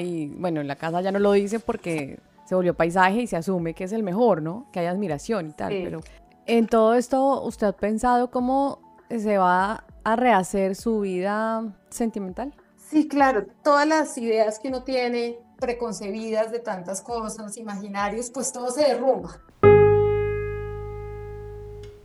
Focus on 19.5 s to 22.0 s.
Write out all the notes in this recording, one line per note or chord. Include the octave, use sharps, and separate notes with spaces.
G#1 G#4